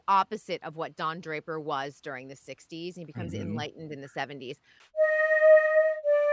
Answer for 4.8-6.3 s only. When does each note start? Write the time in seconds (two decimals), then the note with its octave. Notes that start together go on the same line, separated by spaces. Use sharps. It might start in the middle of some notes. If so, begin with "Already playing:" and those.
4.96 D#5
6.04 D5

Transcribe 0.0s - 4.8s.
opposite of what don draper was during the 60s he becomes Mhm. enlightened in the 70s